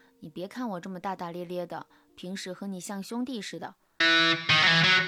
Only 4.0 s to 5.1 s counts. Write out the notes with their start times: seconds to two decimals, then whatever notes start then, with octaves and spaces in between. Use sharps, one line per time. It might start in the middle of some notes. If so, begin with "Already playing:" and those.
Already playing: E3
4.50 D#3
4.62 F#3
4.67 E3
4.84 F#3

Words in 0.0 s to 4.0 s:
你别看我这么大大咧咧的，平时和你像兄弟似的，